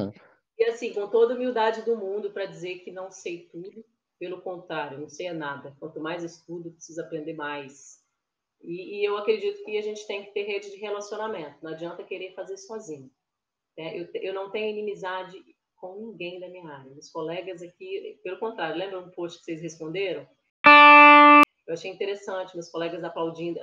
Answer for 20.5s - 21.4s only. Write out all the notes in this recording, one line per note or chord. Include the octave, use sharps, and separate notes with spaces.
D4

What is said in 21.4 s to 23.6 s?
Eu achei interessante, meus colegas aplaudindo.